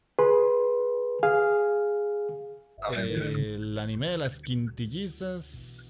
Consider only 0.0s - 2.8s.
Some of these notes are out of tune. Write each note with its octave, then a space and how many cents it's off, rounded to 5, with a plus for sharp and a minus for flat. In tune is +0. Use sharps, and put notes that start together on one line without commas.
G#4 +0 B4 -15 C6 +10
G#4 -5 F5 +0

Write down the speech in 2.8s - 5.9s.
eh, el anime de las quintillizas.